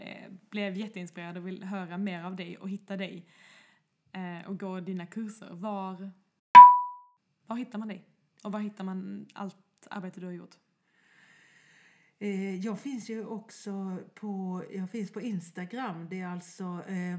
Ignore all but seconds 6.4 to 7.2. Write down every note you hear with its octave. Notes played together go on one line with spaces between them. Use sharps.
B5